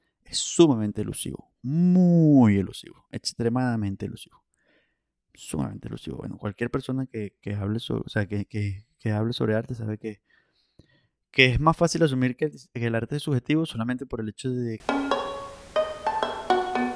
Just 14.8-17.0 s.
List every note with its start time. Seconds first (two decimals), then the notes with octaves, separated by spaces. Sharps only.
14.89 C#4
15.11 C#5
15.76 D#5
16.06 A5
16.23 E5
16.50 F#4
16.75 B3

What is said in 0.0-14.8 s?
es sumamente elusivo. Muy elusivo. Extremadamente elusivo sumamente elusivo. Bueno, cualquier persona que, hable sobre, o sea, que, hable sobre arte sabe que, que es más fácil asumir que el, arte es subjetivo solamente por el hecho de